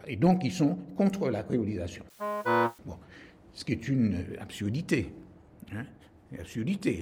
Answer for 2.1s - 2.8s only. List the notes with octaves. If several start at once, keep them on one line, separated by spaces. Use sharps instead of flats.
G#3
A#2 B4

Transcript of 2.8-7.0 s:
Bon, ce qui est une absurdité. Hein, absurdité.